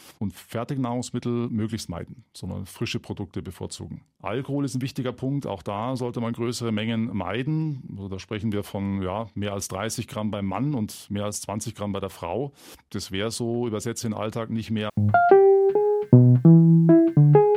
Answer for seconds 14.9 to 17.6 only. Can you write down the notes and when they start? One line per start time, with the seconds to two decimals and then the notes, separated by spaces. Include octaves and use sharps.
14.97 G#2
15.14 F5
15.31 G4
15.75 G#4
16.13 B2
16.45 E3
16.89 E4
17.17 D3
17.35 G#4